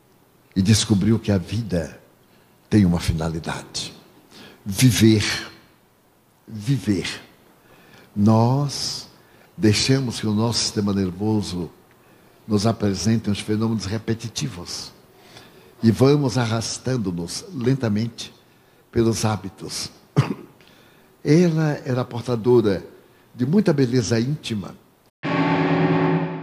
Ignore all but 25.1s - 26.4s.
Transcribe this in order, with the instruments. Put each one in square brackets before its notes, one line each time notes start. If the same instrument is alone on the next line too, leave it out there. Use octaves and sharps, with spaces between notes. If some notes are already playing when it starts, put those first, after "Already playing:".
[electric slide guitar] D#3 E3 F#3 C#4 D4